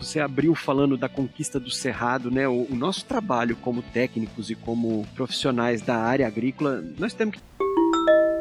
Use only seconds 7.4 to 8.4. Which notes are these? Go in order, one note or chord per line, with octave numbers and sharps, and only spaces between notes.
G4
E4
E6
D#5